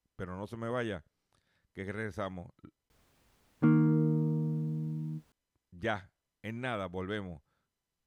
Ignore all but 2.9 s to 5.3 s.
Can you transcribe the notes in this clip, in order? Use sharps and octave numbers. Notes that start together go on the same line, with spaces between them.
D#3 A#3